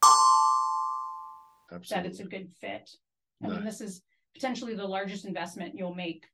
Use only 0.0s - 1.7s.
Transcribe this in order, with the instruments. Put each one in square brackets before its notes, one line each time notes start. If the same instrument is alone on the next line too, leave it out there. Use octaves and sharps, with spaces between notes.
[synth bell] A5 C6 D6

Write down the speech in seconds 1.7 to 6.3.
Absolutely. that it's a good fit. I mean, this is potentially the largest investment you'll make